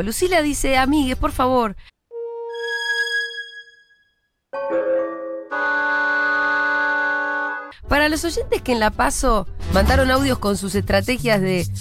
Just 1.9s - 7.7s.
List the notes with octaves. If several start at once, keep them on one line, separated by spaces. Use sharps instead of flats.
A#4
G#6
C#5 A5 C#6
E4 G#4 B4 C5 D5 D#6
E5 D6
D4 G#4 B4 C#5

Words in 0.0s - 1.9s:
Lucila dice, amigues, por favor,